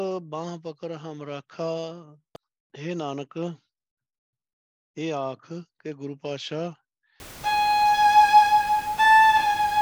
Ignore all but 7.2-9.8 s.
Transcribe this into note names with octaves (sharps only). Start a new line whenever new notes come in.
G#5
A5
G#5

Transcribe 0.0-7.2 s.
ਬਾਹ ਪਕੜ ਹਮ ਰਾਖਾ। ਇਹ ਨਾਨਕ, ਇਹ ਆਖ ਕਿ ਗੁਰੂ ਪਾਤਸ਼ਾਹ,